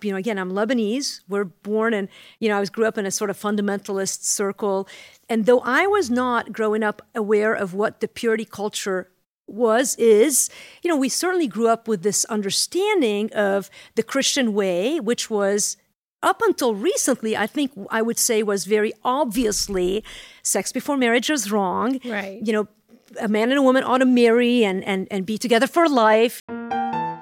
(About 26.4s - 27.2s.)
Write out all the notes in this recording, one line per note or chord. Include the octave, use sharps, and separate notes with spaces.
A#3
A#3 G5
E3 A5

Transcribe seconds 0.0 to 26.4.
You know, again, I'm Lebanese. We're born and, you know, I was grew up in a sort of fundamentalist circle. And though I was not growing up aware of what the purity culture was is you know we certainly grew up with this understanding of the christian way which was up until recently, I think I would say was very obviously sex before marriage is wrong. Right. You know, a man and a woman ought to marry and, and, and be together for life,